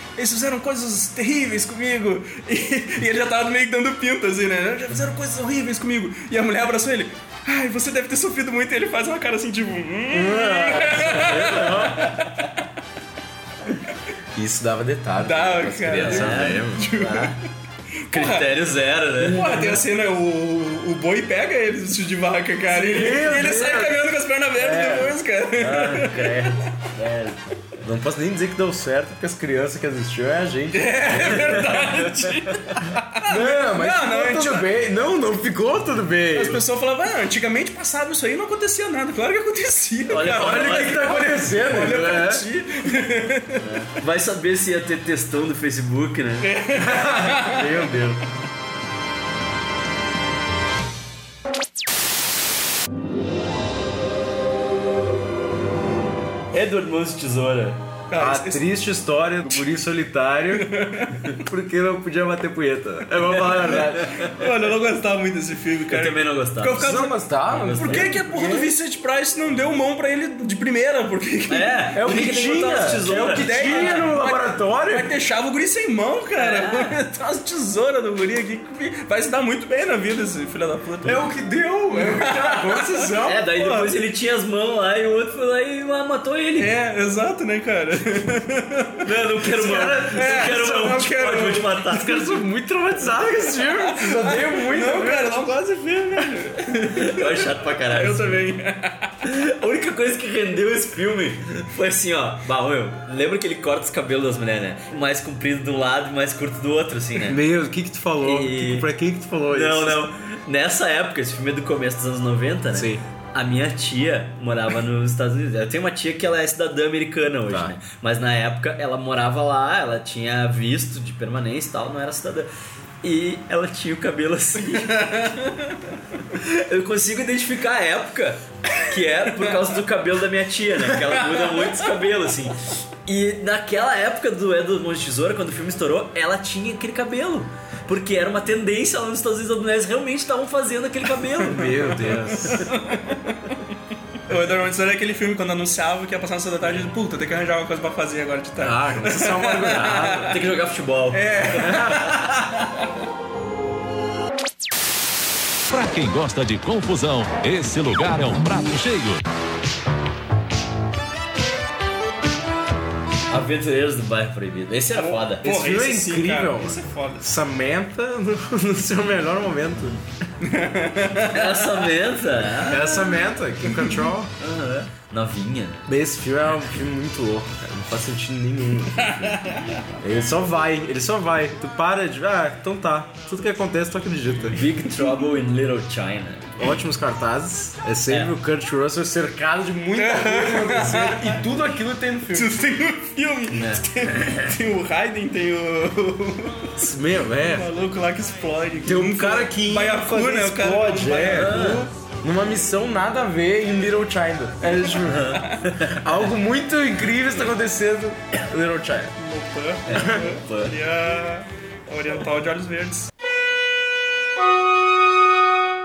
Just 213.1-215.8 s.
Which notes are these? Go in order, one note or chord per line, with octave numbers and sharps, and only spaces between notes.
B4
F#4 D#6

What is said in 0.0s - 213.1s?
Eles fizeram coisas terríveis comigo. E, e ele já tava meio que dando pinta, assim, né? Já fizeram coisas horríveis comigo. E a mulher abraçou ele. Ai, você deve ter sofrido muito. E ele faz uma cara assim, tipo. "Hum." Isso dava detalhe. Dava, pras cara. crianças É. mesmo. Critério zero, né? Porra, tem a cena, o, o boi pega ele vestido de vaca, cara. e ele, ele sai caminhando com as pernas abertas depois, cara. Ah, credo. Velho. Não posso nem dizer que deu certo, porque as crianças que assistiram é a gente. É verdade. Não, mas Não, não, tudo bem. Não, não ficou tudo bem. As pessoas falavam, ah, antigamente passava isso aí não acontecia nada. Claro que acontecia, Olha, cara. olha Olha o que, que tá acontecendo. Olha pra né? ti. Vai saber se ia ter textão do Facebook, né? Meu Deus. Mãos de Tesoura. Cara, A esse- triste história do guri solitário porque não podia bater punheta. É uma falar a verdade. Olha, eu não gostava muito desse filme, cara. Eu também não Porque eu gostava. ficava- Não, mas tá. mas Por que, que a porra do Vincent Price não deu mão pra ele de primeira? Porque É, É o que ele tinha. É o que tinha no laboratório. Vai deixava o guri sem mão, cara. Tem umas tesouras do guri aqui que vai se dar muito bem na vida, esse filho da puta. É o que deu. É o que. Concessão. É, daí depois ele tinha as mãos lá e o outro foi lá e matou ele. É, exato, né, cara? Não, não quero mão. é, não quero mão. não Tipo, quero pode, te matar. Os caras são muito traumatizados com esse filme. Vocês odeiam muito. Não, cara, eu não gosto desse filme, velho. Eu acho chato pra caralho. Eu também. A única coisa que rendeu esse filme foi assim, ó. Bah, meu, lembra que ele corta os cabelos das mulheres, né? Mais comprido de um lado e mais curto do outro, assim, né? Meu, o que que tu falou? E- Pra quem que tu falou isso? Não, não. Nessa época, esse filme é do começo dos anos 90, né? Sim. A minha tia morava nos Estados Unidos. Eu tenho uma tia que ela é cidadã americana hoje, Tá. né? Mas na época ela morava lá, ela tinha visto de permanência e tal, não era cidadã. E ela tinha o cabelo assim. Eu consigo identificar a época que é por causa do cabelo da minha tia, né? Que ela muda muito os cabelos, assim. E naquela época do Edward Mãos de Tesoura, quando o filme estourou, ela tinha aquele cabelo. Porque era uma tendência lá nos Estados Unidos, as mulheres realmente estavam fazendo aquele cabelo. Meu Deus. O Edward era aquele filme quando anunciava que ia passar na sua tarde, puta, tem que arranjar uma coisa pra fazer agora de tarde. Ah, vocês são amargurados. Tem que jogar futebol. Pra quem gosta de confusão, esse lugar é um prato cheio. Aventureiros do Bairro Proibido. Esse era foda. Esse filme é sim, incrível, cara, mano. Esse é foda. Samantha no, no seu melhor momento. Essa menta. É a Samantha, Kim Control. Novinha. né? Esse filme é um filme muito louco, cara. Não faz sentido nenhum. ele só vai, ele só vai. Tu para de. Ah, então tá. Tudo que acontece, tu acredita. Big Trouble in Little China. Ótimos cartazes. É sempre É. o Kurt Russell cercado de muita coisa acontecendo. e tudo aquilo tem no filme. Isso tem no filme. Tem, tem o Raiden, tem o, Meu, o é. maluco lá que explode. Tem um cara que Baiacu, né? O cara explode, do é. Baiacu. Numa missão nada a ver em Little China. É, tipo, algo muito incrível está acontecendo em Little China. Opa. Seria é Oriental de Olhos Verdes.